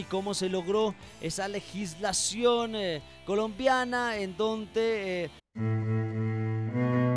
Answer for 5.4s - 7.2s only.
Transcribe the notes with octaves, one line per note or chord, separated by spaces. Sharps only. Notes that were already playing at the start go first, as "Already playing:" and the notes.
A2
A2
A2
B2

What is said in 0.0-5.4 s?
y cómo se logró esa legislación colombiana, en donde